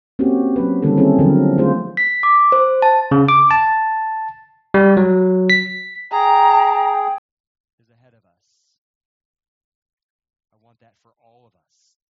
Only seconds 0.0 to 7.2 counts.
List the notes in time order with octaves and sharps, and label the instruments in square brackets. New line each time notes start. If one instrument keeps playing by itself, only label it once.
[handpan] A#3 C4 C#4 F#4 G4
F#3 C#4 B4
D3 D#3 G3 A#3 C#4 A4
C4 C#4 E4 G#4 A4
D3 F3 F#3 A#4
A3 B3 F4 G#4 C5
[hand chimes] B6
D6
C5
A5
[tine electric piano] C#3
D6
A5
G3
F#3
B6
[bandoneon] G#4 [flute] G5 [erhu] A#5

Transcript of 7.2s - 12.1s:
is ahead of us. I want that for all of us.